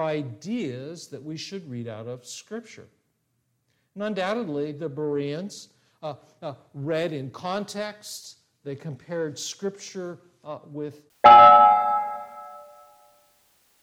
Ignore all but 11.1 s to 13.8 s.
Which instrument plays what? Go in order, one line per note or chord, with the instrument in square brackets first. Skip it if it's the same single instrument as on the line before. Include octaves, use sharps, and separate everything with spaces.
[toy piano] D5 F#5 G#5 E6